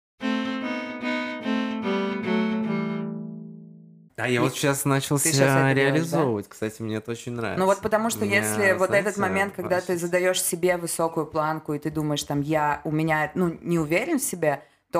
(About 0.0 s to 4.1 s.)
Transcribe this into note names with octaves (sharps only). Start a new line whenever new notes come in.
A3 C4
B3 D#4
B3 D#4
A3 C4
G3 B3
F#3 A3
E3 G3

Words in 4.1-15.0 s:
А я вот сейчас начал Ты себя это делаешь, да? реализовывать. Кстати, мне это очень нравится. Ну вот потому что меня, если вот этот знаете, момент, когда ты вообще- задаешь себе высокую планку, и ты думаешь, там, я, у меня, ну, не уверен в себе, то